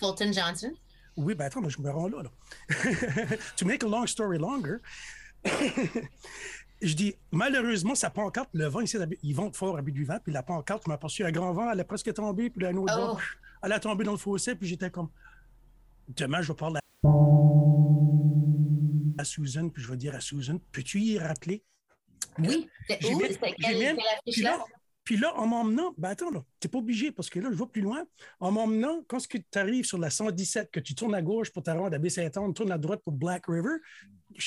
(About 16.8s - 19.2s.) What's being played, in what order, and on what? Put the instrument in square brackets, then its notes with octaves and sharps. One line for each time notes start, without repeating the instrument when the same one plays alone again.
[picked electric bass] D3 D#3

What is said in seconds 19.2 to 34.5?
à Susan, puis je vais dire à Susan, peux-tu y rappeler? Oui. C'est J'ai C'était j'ai quelle, Puis affiche-là? là, puis là, en m'emmenant, ben attends, là, t'es pas obligé, parce que là, je vais plus loin. En m'emmenant, quand tu arrives sur la 117, que tu tournes à gauche pour te rendre à Baie-Saint-Anne, tournes à droite pour Black River, je